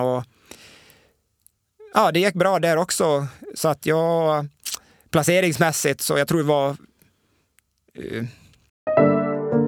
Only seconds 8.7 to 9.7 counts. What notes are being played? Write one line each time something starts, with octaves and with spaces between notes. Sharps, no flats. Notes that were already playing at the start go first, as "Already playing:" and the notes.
D#5
D3 G3 A#3 D4 E5
D3 A#3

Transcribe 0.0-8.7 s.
Och, ja, det gick bra där också. Så att jag placeringsmässigt så jag tror vi var eh,